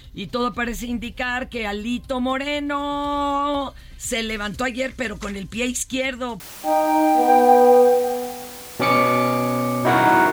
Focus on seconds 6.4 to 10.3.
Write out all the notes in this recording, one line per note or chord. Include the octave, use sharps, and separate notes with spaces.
D#4 G5
B3
B2 C#4 D6 C#7
D#4 E4 F#4 A#4 F#5